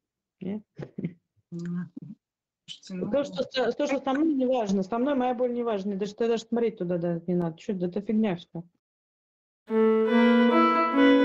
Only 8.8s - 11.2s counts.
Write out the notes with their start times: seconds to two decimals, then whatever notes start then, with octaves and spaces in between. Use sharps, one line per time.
9.69 A3
10.07 A#3 B4
10.51 E4
10.93 C#4 B4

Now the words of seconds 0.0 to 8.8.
Нет? Ну, то, что, то, что со мной не важно, со мной моя боль не важна, даже, даже смотреть туда да, не надо. Что, это фигня все.